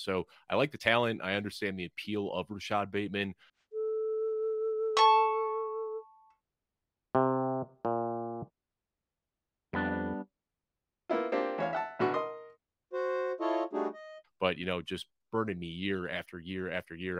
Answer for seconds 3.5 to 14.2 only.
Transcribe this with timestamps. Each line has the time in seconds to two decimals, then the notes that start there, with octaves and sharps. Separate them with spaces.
3.73 A4
4.97 A5 C#6
7.15 C3
7.85 A#2
9.73 F2 G3 B3 D4
11.09 A#3 B3 E4 F4
11.32 A#3 C4 D4 F4 G4
11.58 E2 C#5 F5
11.73 E5 F#5 A5
11.99 A1 B2 D3 F#4 C#6
12.14 A#4 D#5 C6 D#6
12.93 F#4 C5
13.40 E4 F4 A4 C#5 D#5
13.73 G3 A3 D4 D#4 F#4 G#4
13.94 D#5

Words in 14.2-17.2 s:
but you know, just burning me year after year after year.